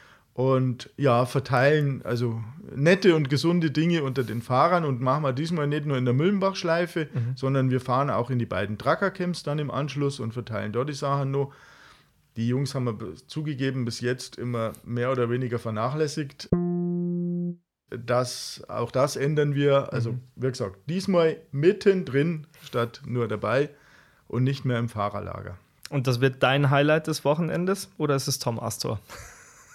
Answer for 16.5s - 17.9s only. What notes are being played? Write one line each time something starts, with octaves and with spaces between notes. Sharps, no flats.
F3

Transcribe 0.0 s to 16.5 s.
und ja, verteilen also nette und gesunde Dinge unter den Fahrern und machen wir diesmal nicht nur in der Müllenbach-Schleife, mhm. sondern wir fahren auch in die beiden Trucker-Camps dann im Anschluss und verteilen dort die Sachen noch. Die Jungs haben wir zugegeben bis jetzt immer mehr oder weniger vernachlässigt.